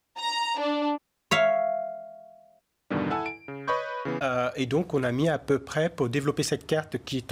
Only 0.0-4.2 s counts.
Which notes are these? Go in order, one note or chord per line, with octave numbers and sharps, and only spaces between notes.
A#5
D4
C#5 E5 F5
E2 G2 B2 D3 D#3 G3
E4 A4 F#5 G#5 A5 E6
D7
C#3
B4 C#5 D#5 B5 C#6 G6
C#3 E3 B3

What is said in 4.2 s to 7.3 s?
Euh, et donc, on a mis à peu près, pour développer cette carte qui est